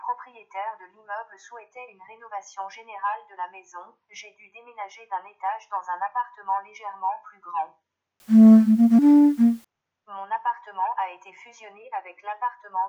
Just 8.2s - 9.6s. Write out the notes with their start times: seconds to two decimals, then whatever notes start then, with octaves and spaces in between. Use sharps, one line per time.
8.30 A3
8.65 A3
8.78 A#3
8.90 A#3
9.01 D4
9.38 A#3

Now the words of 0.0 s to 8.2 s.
propriétaire de l'immeuble souhaitaient une rénovation générale de la maison, j'ai dû déménager d'un étage dans un appartement légèrement plus grand.